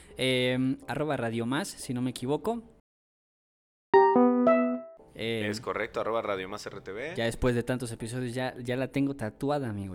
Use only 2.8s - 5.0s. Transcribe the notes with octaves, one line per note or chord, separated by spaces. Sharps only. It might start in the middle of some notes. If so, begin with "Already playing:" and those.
G4 A#5
B3
E5